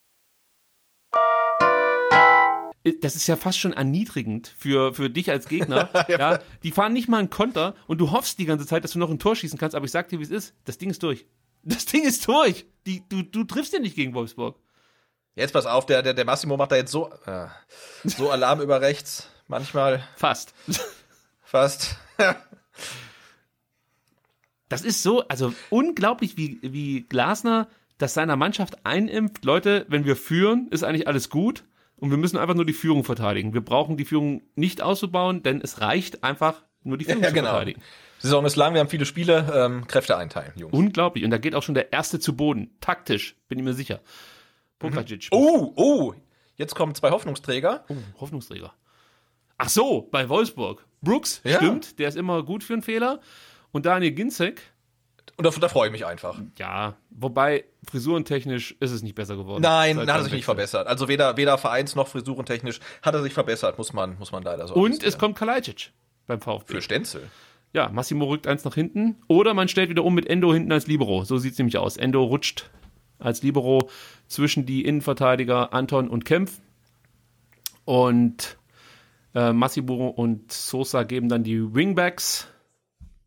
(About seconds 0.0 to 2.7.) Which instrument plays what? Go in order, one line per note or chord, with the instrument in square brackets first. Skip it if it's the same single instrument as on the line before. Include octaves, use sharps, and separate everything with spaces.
[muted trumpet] A#4 [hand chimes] E5 D6 [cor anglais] F5
[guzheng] F4 [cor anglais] B4 [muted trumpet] D5
[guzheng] E4 G#4 A#4 [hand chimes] G5 C6 [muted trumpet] B5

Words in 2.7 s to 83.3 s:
das ist ja fast schon erniedrigend für, für dich als Gegner. ja, die fahren nicht mal einen Konter und du hoffst die ganze Zeit, dass du noch ein Tor schießen kannst, aber ich sag dir, wie es ist, das Ding ist durch. Das Ding ist durch. Die, du, du triffst ja nicht gegen Wolfsburg. Jetzt pass auf, der, der, der Massimo macht da jetzt so, äh, so Alarm über rechts. Manchmal Fast. fast. Das ist so, also unglaublich, wie, wie Glasner das seiner Mannschaft einimpft. Leute, wenn wir führen, ist eigentlich alles gut und wir müssen einfach nur die Führung verteidigen. Wir brauchen die Führung nicht auszubauen, denn es reicht einfach nur die Führung ja, zu genau. verteidigen. Saison ist lang, wir haben viele Spiele, ähm, Kräfte einteilen, Jungs. Unglaublich. Und da geht auch schon der erste zu Boden. Taktisch, bin ich mir sicher. Pokacic. Oh, oh, jetzt kommen zwei Hoffnungsträger. Oh, Hoffnungsträger. Ach so, bei Wolfsburg. Brooks, Ja. stimmt, der ist immer gut für einen Fehler. Und Daniel Ginzek, Und da, da freue ich mich einfach. ja, wobei frisurentechnisch ist es nicht besser geworden. Nein, hat er sich nicht Wechsel. verbessert. Also weder, weder vereins- noch frisurentechnisch hat er sich verbessert, muss man, muss man leider so Und es kommt Kalajdzic beim VfB. für Stenzel. Ja, Massimo rückt eins nach hinten. Oder man stellt wieder um mit Endo hinten als Libero. So sieht's nämlich aus. Endo rutscht als Libero zwischen die Innenverteidiger Anton und Kempf. Und äh, Massimo und Sosa geben dann die Wingbacks.